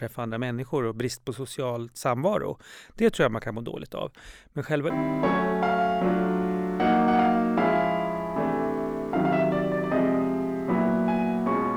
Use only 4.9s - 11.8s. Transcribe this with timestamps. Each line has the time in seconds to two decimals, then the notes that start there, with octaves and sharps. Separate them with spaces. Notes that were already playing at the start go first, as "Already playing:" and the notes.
Already playing: D#3 G3 C4 E4
5.23 F#3 A3 C#4 C#5
5.63 F5
6.01 F#3 A3 D4 F4
6.80 F#3 A#3 D#4 F#5
7.08 F#5
7.19 F5
7.57 F3 G#3 C#4 E4 F5
8.35 C3 E3 A3 D4
9.13 C3 D#3 F#3 F5
9.25 F5
9.32 E5
9.52 D5
9.72 D5
9.84 D5
9.91 C3 F3 G#3 C4 D#5
10.68 A#2 F#3 B3 E4
11.08 G#5
11.46 B2 G#3 C#4 F4 C#6